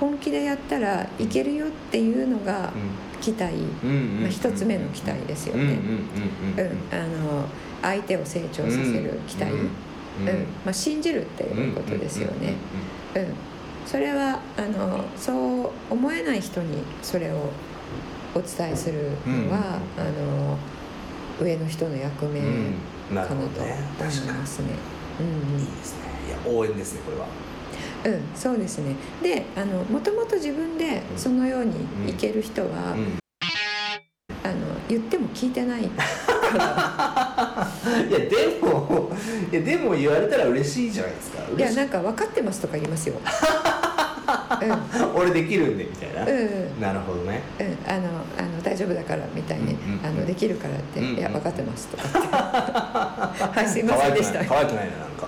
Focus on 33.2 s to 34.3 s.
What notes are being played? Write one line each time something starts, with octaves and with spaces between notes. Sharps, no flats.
F3
E4
G#3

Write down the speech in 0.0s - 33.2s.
本気でやったらいけるよっていうのが期待、まあ、一つ目の期待ですよね、うんあの相手を成長させる期待、うんうんまあ、信じるっていうことですよね、うんそれはあのそう思えない人にそれをお伝えするのは、あの上の人の役目かなと思いますね。うん。いいですね。いや応援ですねこれはうん、うん、そうですね。であのもともと自分でそのようにいける人は、うん。